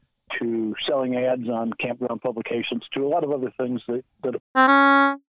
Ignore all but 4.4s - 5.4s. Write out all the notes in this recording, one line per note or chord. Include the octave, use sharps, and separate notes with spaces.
C4
C#4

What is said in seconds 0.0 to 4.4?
to selling ads on campground publications, to a lot of other things that that a